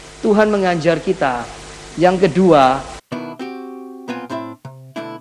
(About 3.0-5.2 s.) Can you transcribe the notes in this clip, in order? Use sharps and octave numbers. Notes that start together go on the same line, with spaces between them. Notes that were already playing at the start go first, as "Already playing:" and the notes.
B2 D#3 B3 D4 E4
C4 F#4 G4
B1 A#2 B3 C4 F4 G#5
A2 C4 D4 E4 E5
C3
B2 D3 A3 D4 E4